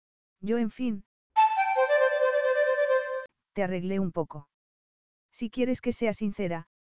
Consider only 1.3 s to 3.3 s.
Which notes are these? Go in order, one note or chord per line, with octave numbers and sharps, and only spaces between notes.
A5
G5
C5
D5
C5
D5
C5
D5
C5
D5
C5
D5
C5